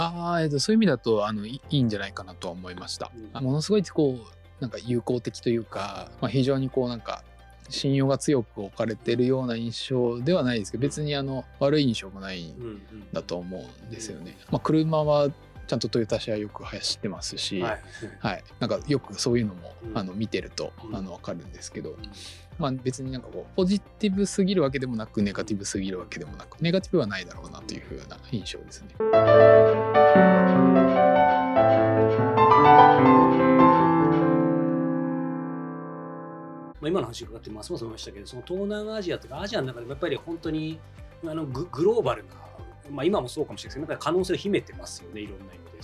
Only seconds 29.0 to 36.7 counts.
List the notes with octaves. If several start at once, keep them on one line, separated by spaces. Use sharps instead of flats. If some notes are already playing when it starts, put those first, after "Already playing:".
Already playing: A3
A2 E5
D5
A3
E5
A3
A3
A3 D5 F#5
F#3
C4
C3
C4 E5
C4 D5 F#5
C4 F#5 A5
C4
A2 E5 G5
A2
A3
B2
A3 A5 C6
B5 D6
D3
F#5 A5
B3 G5 B5
C3
A5 C6
E3
C4
E3 A5 C6
E3
D3
C4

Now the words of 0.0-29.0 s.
ああ、えっと、そういう意味だとあのいいんじゃないかなとは思いました、うん、ものすごいこうなんか友好的というか、まあ、非常にこうなんか信用が強く置かれてるような印象ではないですけど別にあの悪い印象もないんだと思うんですよね。まあ、車はちゃんとトヨタ車よく走ってますし、はい、はい、なんかよくそういうのも、あの見てると、あの分かるんですけど、まあ、別になんかこうポジティブすぎるわけでもなくネガティブすぎるわけでもなくネガティブはないだろうなというふうな印象ですね。